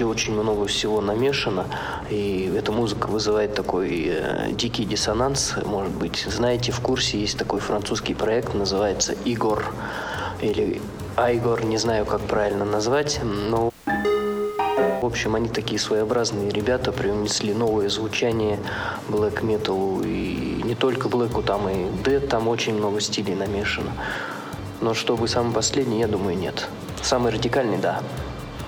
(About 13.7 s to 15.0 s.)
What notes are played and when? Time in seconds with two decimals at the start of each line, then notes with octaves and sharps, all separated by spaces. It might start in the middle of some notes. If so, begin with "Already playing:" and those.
13.87 C#2 D4 A6
14.05 G#4
14.59 G5 A#5 D#7
14.77 C#3 G3 C5 E5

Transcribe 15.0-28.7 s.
в общем, они такие своеобразные ребята, привнесли новое звучание блэк металу, и не только блэку, там и дэд, там очень много стилей намешано. Но чтобы самый последний, я думаю, нет. Самый радикальный, да.